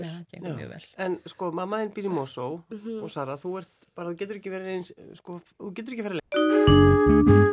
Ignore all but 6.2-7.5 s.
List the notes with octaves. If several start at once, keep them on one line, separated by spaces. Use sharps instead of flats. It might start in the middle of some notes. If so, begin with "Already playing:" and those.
D#4 F#4 D5
G#4
F#1 F#2 D4
D2 A3
G2 G#3 B3 G#4